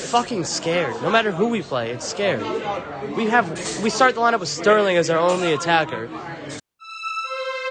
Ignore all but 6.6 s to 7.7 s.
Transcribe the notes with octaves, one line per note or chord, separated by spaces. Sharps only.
E6
C5